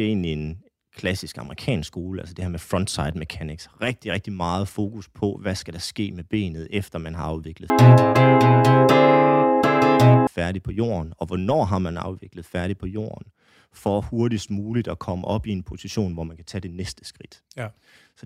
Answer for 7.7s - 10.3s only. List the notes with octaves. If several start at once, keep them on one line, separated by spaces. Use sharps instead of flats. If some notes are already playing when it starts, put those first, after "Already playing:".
Already playing: C4 E4 G#4 C5
B2
A2
C3 C4 E4 G#4 C5
B2
C3
D3 C4 E4 G#4 C5
D3 C4 E4 G#4 C5
D3
B2